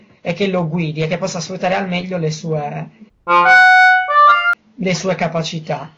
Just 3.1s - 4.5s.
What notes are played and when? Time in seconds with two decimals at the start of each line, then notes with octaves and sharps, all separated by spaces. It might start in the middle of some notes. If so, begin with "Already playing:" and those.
3.28 F3
3.45 F#5
4.09 D5
4.28 F5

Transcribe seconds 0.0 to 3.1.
e che lo guidi e che possa sfruttare al meglio le sue,